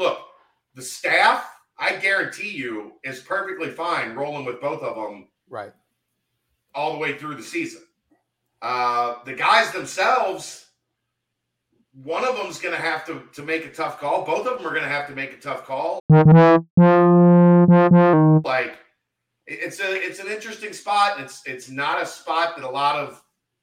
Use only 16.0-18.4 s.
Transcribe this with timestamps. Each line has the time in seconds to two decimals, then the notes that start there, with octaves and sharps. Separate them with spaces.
16.10 D#3
16.25 D#3
16.32 E3
16.77 F3
17.68 F3
17.91 F3
18.13 D#3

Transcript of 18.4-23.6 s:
Like it's a it's an interesting spot. It's it's not a spot that a lot of